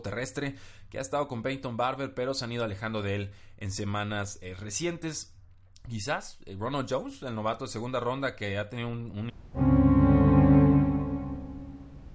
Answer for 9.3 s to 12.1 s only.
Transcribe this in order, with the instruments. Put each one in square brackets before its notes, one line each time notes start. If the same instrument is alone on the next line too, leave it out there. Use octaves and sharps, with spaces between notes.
[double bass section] C#2 G2 D3 C4 C#4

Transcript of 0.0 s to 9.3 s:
terrestre, que ha estado con Peyton Barber, pero se han ido alejando de él en semanas eh, recientes. Quizás eh, Ronald Jones, el novato de segunda ronda, que ha tenido un,